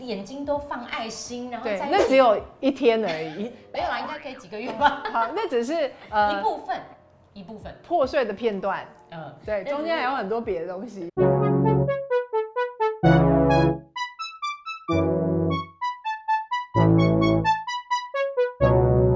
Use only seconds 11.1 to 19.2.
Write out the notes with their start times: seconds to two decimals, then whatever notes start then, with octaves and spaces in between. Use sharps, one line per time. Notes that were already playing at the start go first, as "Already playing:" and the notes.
11.16 C#2 F#4
11.19 C#3 F#3
11.40 G#4
11.64 A4
11.87 C#5
12.10 B4
12.33 A4
12.56 B4
12.79 A4
13.03 C#2 C#3 E3 F#5
13.49 G#5
13.96 B5
14.19 E6
14.42 D6
14.65 E6
14.88 F#2 E3 D6
15.50 C#6
15.81 B5
16.04 A5
16.28 A5
16.51 B5
16.74 A1 A2 E3 B5
16.98 C#6
17.21 C#6
17.44 A5
17.67 B5
17.90 B5
18.14 C#5
18.37 B4
18.60 C#2 B2 F#3 C#5